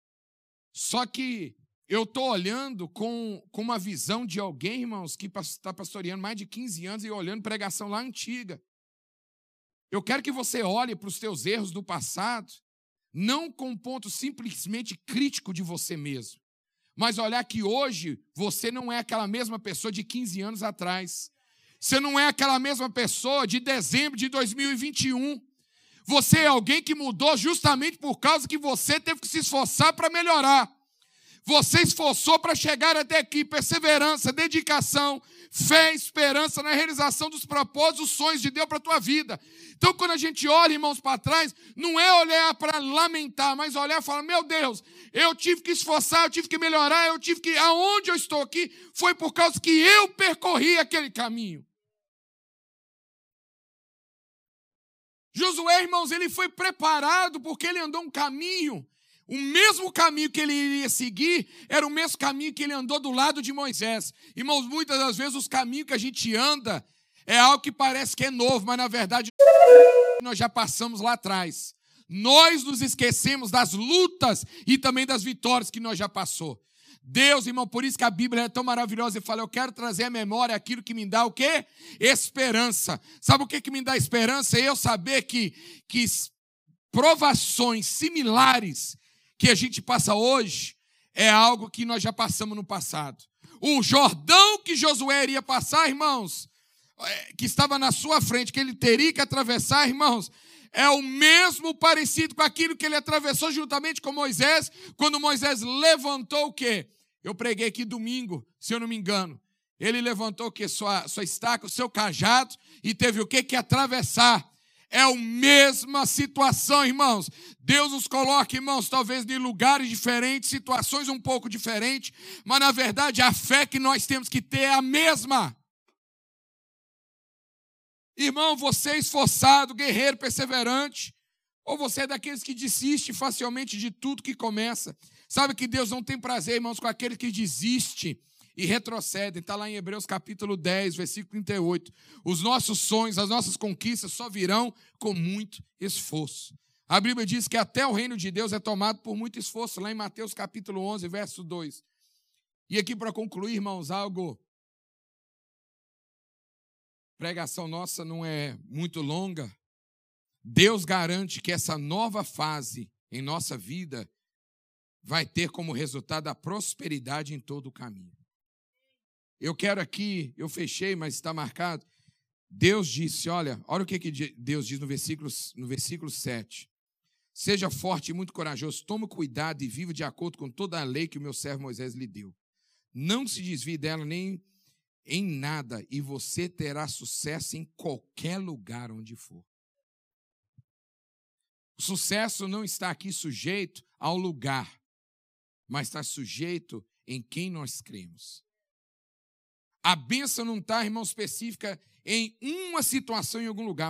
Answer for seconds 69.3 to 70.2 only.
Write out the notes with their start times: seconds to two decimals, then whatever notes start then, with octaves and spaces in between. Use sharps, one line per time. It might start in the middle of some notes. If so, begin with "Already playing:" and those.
69.40 C#5
69.46 E5
69.53 C#5
69.59 F5
69.66 B4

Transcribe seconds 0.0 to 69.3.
Só que eu tô olhando com, com uma visão de alguém, irmãos, que está pastoreando mais de 15 anos e olhando pregação lá antiga. Eu quero que você olhe para os teus erros do passado, não com um ponto simplesmente crítico de você mesmo, mas olhar que hoje você não é aquela mesma pessoa de 15 anos atrás. Você não é aquela mesma pessoa de dezembro de 2021. Você é alguém que mudou justamente por causa que você teve que se esforçar para melhorar. Você esforçou para chegar até aqui, perseverança, dedicação, fé, esperança na realização dos propósitos, sonhos de Deus para a tua vida. Então, quando a gente olha, irmãos, para trás, não é olhar para lamentar, mas olhar e falar: meu Deus, eu tive que esforçar, eu tive que melhorar, eu tive que. Aonde eu estou aqui foi por causa que eu percorri aquele caminho. Josué, irmãos, ele foi preparado porque ele andou um caminho o mesmo caminho que ele iria seguir era o mesmo caminho que ele andou do lado de Moisés. Irmãos, muitas das vezes os caminhos que a gente anda é algo que parece que é novo, mas na verdade